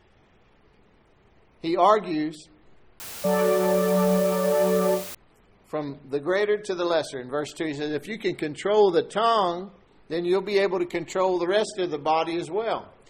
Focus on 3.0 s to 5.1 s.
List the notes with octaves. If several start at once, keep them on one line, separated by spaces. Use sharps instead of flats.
F#3 A4 D5